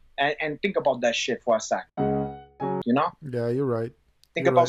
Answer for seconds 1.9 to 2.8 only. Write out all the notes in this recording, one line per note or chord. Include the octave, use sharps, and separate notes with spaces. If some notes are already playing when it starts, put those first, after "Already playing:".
C#2 C#3 G#3 F#5
C#3 F#3 G#5